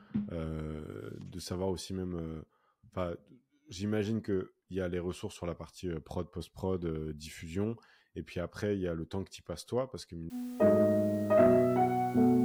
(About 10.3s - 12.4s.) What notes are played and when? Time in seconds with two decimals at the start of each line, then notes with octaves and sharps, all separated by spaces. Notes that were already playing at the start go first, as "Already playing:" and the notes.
Already playing: B3
10.60 G#2 F#3 A3 D#5
11.30 D#5
11.37 B2 F#3 B3 E5
11.76 F#5
12.14 B2 A3